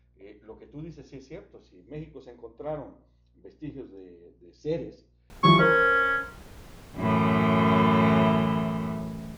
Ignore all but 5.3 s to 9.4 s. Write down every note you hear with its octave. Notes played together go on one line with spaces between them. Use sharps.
E3 F3 G3 C#6
C#4 A#4 C5
F#2 A2 E3